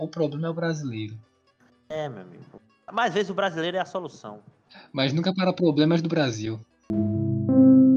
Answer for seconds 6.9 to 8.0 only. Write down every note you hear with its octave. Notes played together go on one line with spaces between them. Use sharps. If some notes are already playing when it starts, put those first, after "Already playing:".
Already playing: G#2 G#3 E4
C3
C4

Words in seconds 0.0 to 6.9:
O problema é o brasileiro. É, meu amigo. Mas às vezes o brasileiro é a solução. Mas nunca para problemas do Brasil.